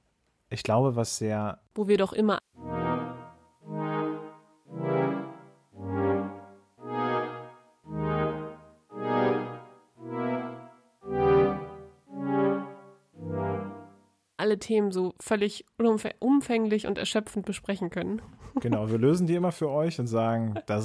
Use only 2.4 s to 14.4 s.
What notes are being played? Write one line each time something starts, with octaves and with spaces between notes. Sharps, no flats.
E2 B2 A#3 D#4
D#3 G#3 D#4
C#3 E3 G3 A#3 E4
G2 G3 A#3 C#4
B2 A#3 D#4 G#4
D#2 D#3 G#3 D#4
B2 G3 A#3 D#4 G#4
B2 A#3 E4
D#2 C#3 G3 B3 G4
C#3 G3 C#4
G2 E3 A#3